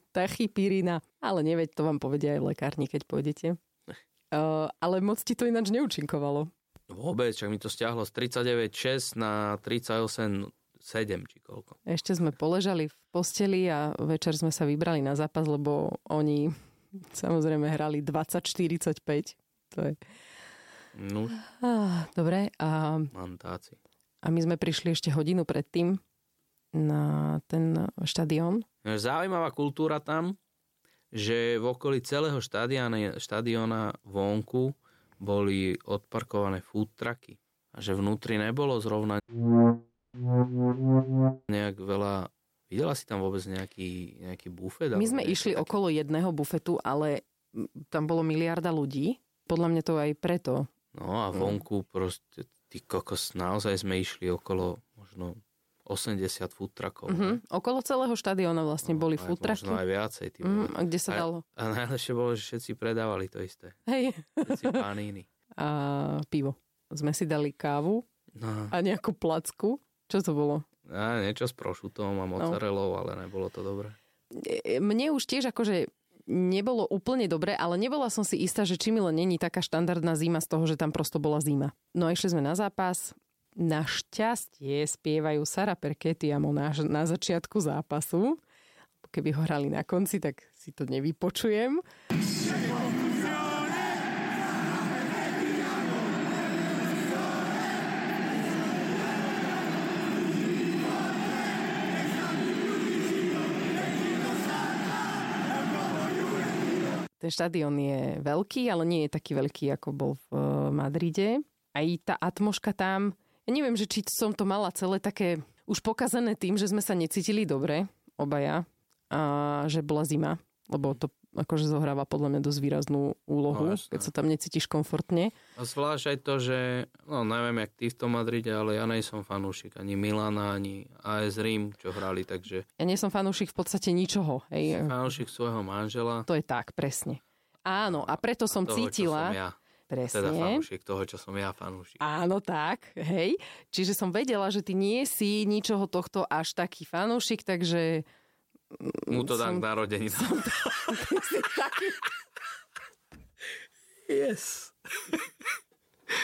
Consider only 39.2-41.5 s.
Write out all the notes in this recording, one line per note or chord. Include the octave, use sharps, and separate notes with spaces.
A#2
B2
B2
C3
C3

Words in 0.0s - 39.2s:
tachipirina. Ale neveď, to vám povedia aj v lekárni, keď pôjdete. Uh, ale moc ti to ináč neúčinkovalo. Vôbec, čak mi to stiahlo z 39,6 na 38 7 či koľko. Ešte sme poležali v posteli a večer sme sa vybrali na zápas, lebo oni samozrejme hrali 20-45. To je... No. Ah, dobre. A... Mantáci. A my sme prišli ešte hodinu predtým na ten štadión. Zaujímavá kultúra tam, že v okolí celého štadióna, štadióna vonku boli odparkované food trucky. A že vnútri nebolo zrovna